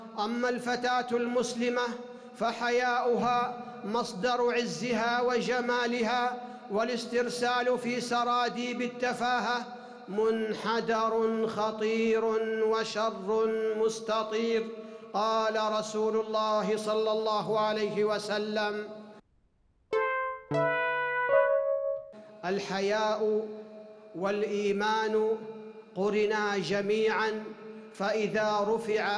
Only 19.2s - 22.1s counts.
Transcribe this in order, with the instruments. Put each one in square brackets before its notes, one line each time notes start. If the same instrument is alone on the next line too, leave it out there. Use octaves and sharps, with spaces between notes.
[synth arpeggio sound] A4 [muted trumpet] C5
[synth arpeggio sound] D3 E5 [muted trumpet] B4
[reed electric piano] C#5 D#5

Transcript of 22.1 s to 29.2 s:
الحياء والإيمان قرنا جميعا فإذا رفع